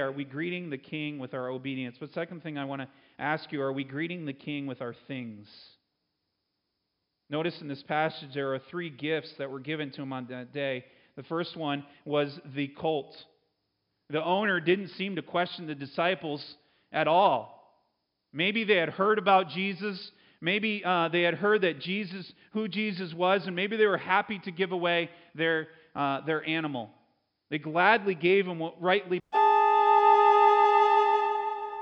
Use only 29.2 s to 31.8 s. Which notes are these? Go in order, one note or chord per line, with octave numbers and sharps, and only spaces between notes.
G#4 A5